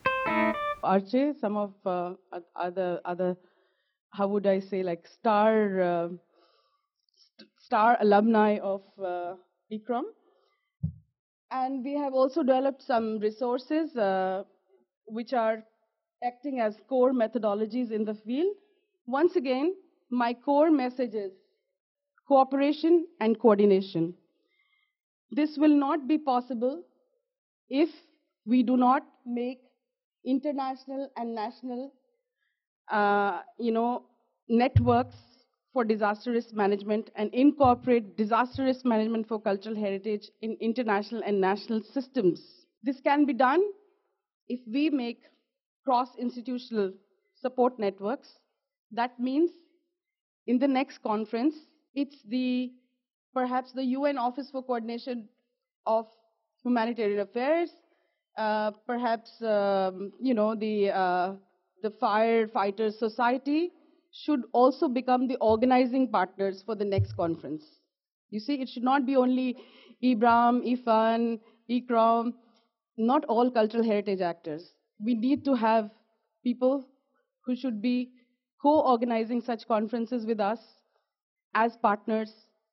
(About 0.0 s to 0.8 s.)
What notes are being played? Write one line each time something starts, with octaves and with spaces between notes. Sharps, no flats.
C5
A3 D#4 E4 A4
D5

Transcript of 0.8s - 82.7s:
Arce, some of uh, other, other, how would I say, like star, uh, st- star alumni of uh, ICCROM. And we have also developed some resources uh, which are acting as core methodologies in the field. Once again, my core message is cooperation and coordination. This will not be possible if we do not make international and national, uh, you know, networks for disaster risk management and incorporate disaster risk management for cultural heritage in international and national systems. This can be done if we make cross-institutional support networks. That means in the next conference, it's the perhaps the UN Office for Coordination of Humanitarian Affairs, uh, perhaps um, you know the uh, the Firefighters Society should also become the organizing partners for the next conference. You see, it should not be only IBRAM, IPHAN, ICCROM, not all cultural heritage actors. We need to have people who should be co-organizing such conferences with us as partners,